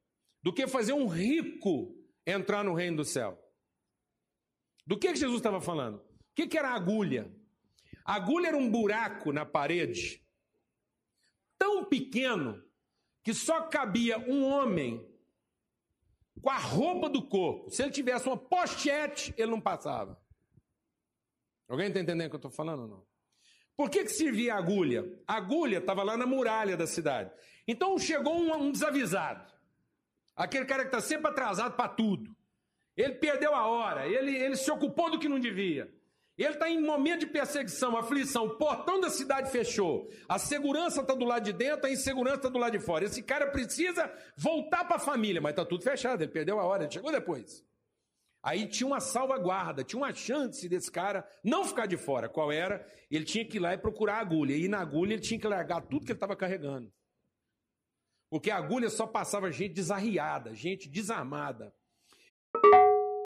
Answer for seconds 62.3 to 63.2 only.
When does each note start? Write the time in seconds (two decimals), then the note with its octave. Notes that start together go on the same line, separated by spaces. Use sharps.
62.55 A#4
62.64 G#4
62.73 F#5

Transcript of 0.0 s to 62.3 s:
do que fazer um rico entrar no reino do céu. Do que, Jesus estava falando? O que, que era a agulha? A agulha era um buraco na parede, tão pequeno, que só cabia um homem com a roupa do corpo. Se ele tivesse uma pochete, ele não passava. Alguém está entendendo o que eu estou falando ou não? Por que, que servia a agulha? A agulha estava lá na muralha da cidade. Então chegou um, um desavisado. Aquele cara que está sempre atrasado para tudo. Ele perdeu a hora, ele, ele se ocupou do que não devia. Ele está em momento de perseguição, aflição. O portão da cidade fechou. A segurança está do lado de dentro, a insegurança está do lado de fora. Esse cara precisa voltar para a família, mas está tudo fechado. Ele perdeu a hora, ele chegou depois. Aí tinha uma salvaguarda, tinha uma chance desse cara não ficar de fora. Qual era? Ele tinha que ir lá e procurar a agulha. E na agulha ele tinha que largar tudo que ele estava carregando. Porque a agulha só passava gente desarriada, gente desarmada.